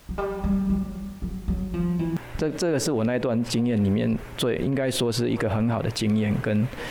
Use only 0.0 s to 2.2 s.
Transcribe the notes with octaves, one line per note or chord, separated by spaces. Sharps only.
F#3
G3
G3
F#3
F#3
F#3
F3
E3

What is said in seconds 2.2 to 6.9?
这这个是我那段经验里面最应该说是一个很好的经验跟